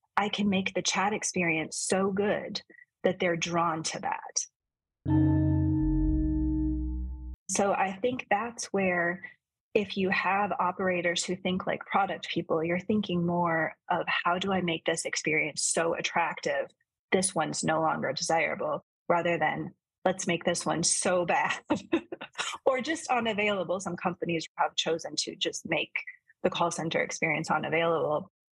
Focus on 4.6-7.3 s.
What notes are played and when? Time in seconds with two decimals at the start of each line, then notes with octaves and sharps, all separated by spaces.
5.06 F2 C#3 D#4 A5
5.81 F1
6.05 B1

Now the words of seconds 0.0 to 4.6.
I can make the chat experience so good that they're drawn to that.